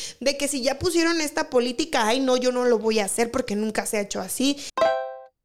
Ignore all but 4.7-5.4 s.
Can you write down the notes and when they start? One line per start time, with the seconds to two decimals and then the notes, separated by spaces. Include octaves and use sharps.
4.77 C5
4.81 E5
4.85 G5